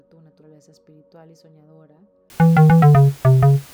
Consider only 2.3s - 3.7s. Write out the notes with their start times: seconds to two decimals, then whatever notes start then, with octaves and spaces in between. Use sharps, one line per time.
2.40 E3
2.57 D#3
2.70 E3
2.82 D3
2.95 C#3
3.25 C3
3.43 C#3